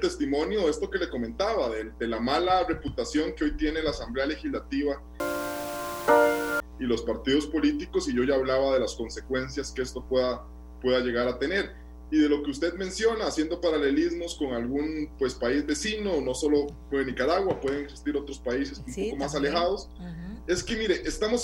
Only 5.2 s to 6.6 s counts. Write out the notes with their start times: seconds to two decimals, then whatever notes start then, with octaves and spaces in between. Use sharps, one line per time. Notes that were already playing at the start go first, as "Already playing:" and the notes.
Already playing: D4 F4 C5 F5
6.08 D4 A#4 F5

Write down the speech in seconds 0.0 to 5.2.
testimonio de esto que le comentaba, de, la mala reputación que hoy tiene la Asamblea Legislativa